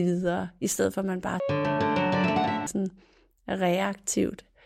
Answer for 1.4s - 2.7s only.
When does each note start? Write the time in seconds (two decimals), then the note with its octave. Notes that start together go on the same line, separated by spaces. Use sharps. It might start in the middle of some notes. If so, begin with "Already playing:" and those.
Already playing: C#5
1.49 D3
1.65 A3
1.81 D3
1.96 F#3
2.12 D3 D5
2.24 E5
2.28 A3
2.36 F#5
2.44 D3 E5